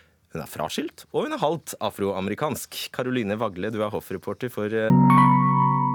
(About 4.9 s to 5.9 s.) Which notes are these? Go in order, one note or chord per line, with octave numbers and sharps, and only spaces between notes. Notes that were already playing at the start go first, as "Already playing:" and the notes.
Already playing: C#3 F#3 B3 A#5
C#6
B5